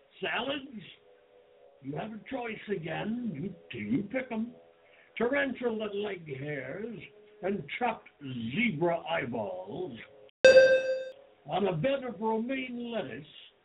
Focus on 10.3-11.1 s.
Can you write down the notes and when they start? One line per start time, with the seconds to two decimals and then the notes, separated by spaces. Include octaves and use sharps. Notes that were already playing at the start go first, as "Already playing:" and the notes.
10.45 C5